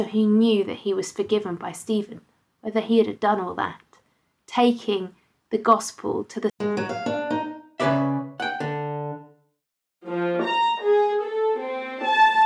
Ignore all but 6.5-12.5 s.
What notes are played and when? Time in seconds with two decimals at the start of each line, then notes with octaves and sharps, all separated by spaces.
6.60 G#3
6.77 F#3
6.89 F5
7.06 D4
7.30 D#4
7.80 C#3 C#4 F4 B4 D5 E5
8.40 F#5 G5
8.60 D3
10.06 F3
10.44 A#5
10.82 G#4
11.24 A4
11.60 C4
12.04 A5